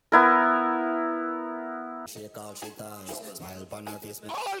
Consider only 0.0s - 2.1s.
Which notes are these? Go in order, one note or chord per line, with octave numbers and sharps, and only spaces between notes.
B3 E4 A#4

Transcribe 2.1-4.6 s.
shake all she ties. Smile upon her face, me All